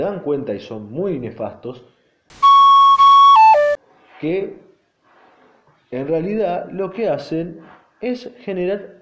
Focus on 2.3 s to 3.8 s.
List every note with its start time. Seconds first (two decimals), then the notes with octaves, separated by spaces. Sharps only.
2.42 C#6
2.98 C#6
3.35 A5
3.54 D5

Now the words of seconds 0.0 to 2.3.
dan cuenta y son muy nefastos,